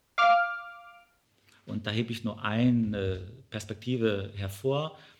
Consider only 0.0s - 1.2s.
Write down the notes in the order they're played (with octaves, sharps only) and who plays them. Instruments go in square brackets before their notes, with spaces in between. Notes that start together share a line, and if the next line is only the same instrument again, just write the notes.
[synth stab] F5 D6 F6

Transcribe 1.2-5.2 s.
Und da hebe ich nur eine Perspektive hervor.